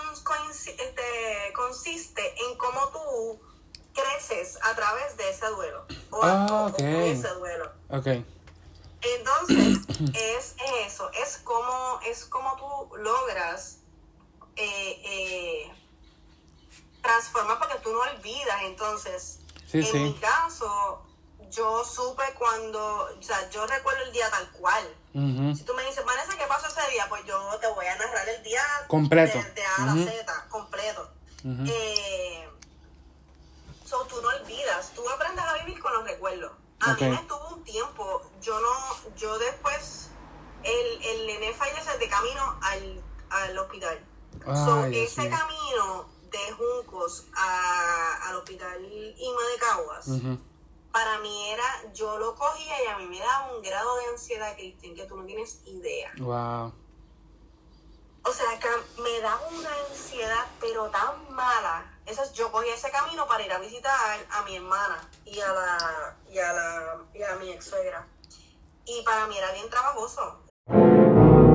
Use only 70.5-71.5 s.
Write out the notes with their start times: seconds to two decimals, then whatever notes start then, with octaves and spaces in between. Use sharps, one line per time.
70.70 B2 D3 F3 G#3 A3 B3
71.15 A#1 G#2 B2 D#3 A3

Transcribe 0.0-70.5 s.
con, este, consiste en cómo tú creces a través de ese duelo. O ah, ese duelo. Okay. Entonces, es eso, es como, es como tú logras eh, eh, transformar porque tú no olvidas. Entonces, en mi caso, yo supe cuando, o sea, yo recuerdo el día tal cual. Si tú me dices, Vanessa, ¿qué pasó ese día? Pues yo te voy a narrar el día completo. De, A a la Z, completo. So, tú no olvidas, tú aprendes a vivir con los recuerdos. A mí me estuvo un tiempo, yo no, yo después, el, el nene fallece de camino al, al hospital. ese camino de Juncos a, al hospital Ima de Caguas, para mí era, yo lo cogía y a mí me daba un grado de ansiedad, Cristian, que tú no tienes idea. Wow. O sea, que me daba una ansiedad, pero tan mala. Eso es, yo cogí ese camino para ir a visitar a mi hermana y a la y a la y a mi ex suegra. Y para mí era bien trabajoso.